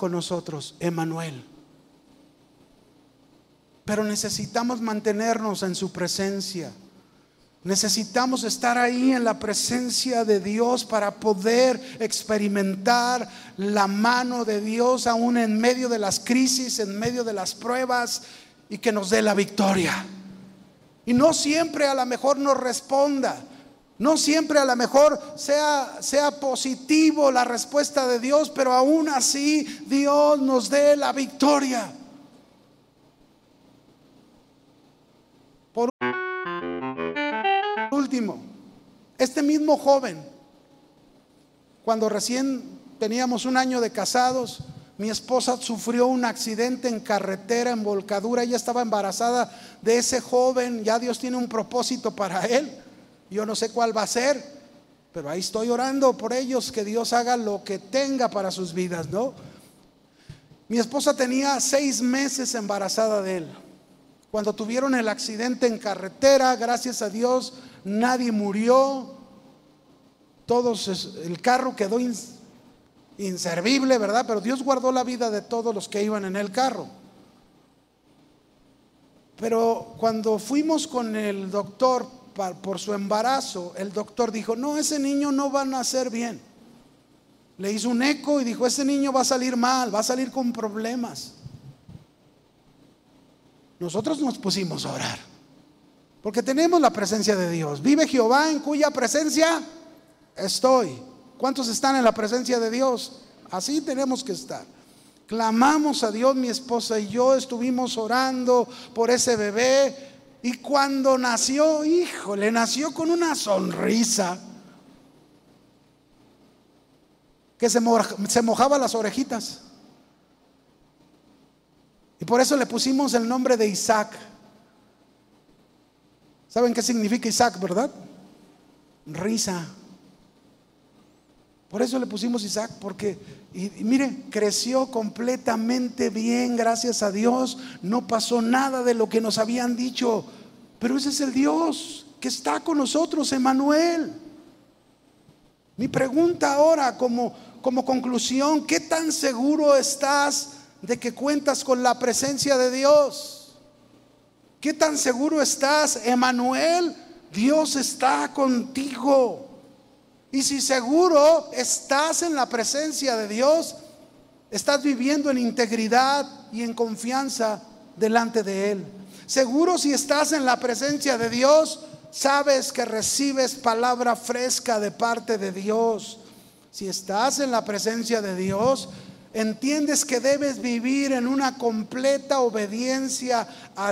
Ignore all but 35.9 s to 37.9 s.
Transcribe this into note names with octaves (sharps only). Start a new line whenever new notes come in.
B2
F#4
F3
F2
C3
E2
D4
A3
G4
G#4
A3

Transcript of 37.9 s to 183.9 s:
último, este mismo joven, cuando recién teníamos un año de casados, mi esposa sufrió un accidente en carretera, en volcadura, ella estaba embarazada de ese joven, ya Dios tiene un propósito para él, yo no sé cuál va a ser, pero ahí estoy orando por ellos, que Dios haga lo que tenga para sus vidas, ¿no? Mi esposa tenía seis meses embarazada de él. Cuando tuvieron el accidente en carretera, gracias a Dios, nadie murió. Todos, el carro quedó inservible, ¿verdad? Pero Dios guardó la vida de todos los que iban en el carro. Pero cuando fuimos con el doctor por su embarazo, el doctor dijo, no, ese niño no va a nacer bien. Le hizo un eco y dijo, ese niño va a salir mal, va a salir con problemas. Nosotros nos pusimos a orar. Porque tenemos la presencia de Dios. Vive Jehová en cuya presencia estoy. ¿Cuántos están en la presencia de Dios? Así tenemos que estar. Clamamos a Dios, mi esposa y yo estuvimos orando por ese bebé. Y cuando nació, hijo, le nació con una sonrisa que se mojaba las orejitas. Y por eso le pusimos el nombre de Isaac. ¿Saben qué significa Isaac, verdad? Risa. Por eso le pusimos Isaac, porque, y, mire, creció completamente bien, gracias a Dios. No pasó nada de lo que nos habían dicho. Pero ese es el Dios que está con nosotros, Emanuel. Mi pregunta ahora, como, como conclusión, ¿qué tan seguro estás de que cuentas con la presencia de Dios? ¿Qué tan seguro estás, Emanuel? Dios está contigo. Y si seguro estás en la presencia de Dios, estás viviendo en integridad y en confianza delante de Él. Seguro si estás en la presencia de Dios, sabes que recibes palabra fresca de parte de Dios. Si estás en la presencia de Dios, entiendes que debes vivir en una completa obediencia a